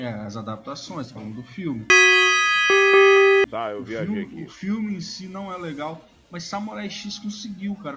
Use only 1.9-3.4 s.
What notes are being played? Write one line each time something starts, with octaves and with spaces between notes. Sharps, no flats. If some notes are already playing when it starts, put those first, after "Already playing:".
Already playing: F#4 D#6 G#6 B6 D#7 G7
G4
G4
G4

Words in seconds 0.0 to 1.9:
É, as adaptações, falando do filme.